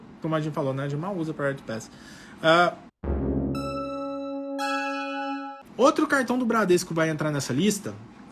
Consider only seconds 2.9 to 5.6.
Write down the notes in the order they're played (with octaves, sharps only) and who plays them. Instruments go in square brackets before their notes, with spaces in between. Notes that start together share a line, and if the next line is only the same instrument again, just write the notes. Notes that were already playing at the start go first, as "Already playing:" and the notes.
[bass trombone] F1 [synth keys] C#2
[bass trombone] C#4 [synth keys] E6
[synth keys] G#5 E6 F#6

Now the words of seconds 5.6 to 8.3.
outro cartão do Bradesco vai entrar nessa lista,